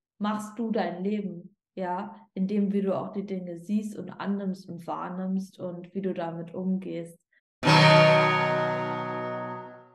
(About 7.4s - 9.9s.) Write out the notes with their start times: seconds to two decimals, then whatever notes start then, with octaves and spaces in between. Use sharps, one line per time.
7.63 B2 D#3 F#3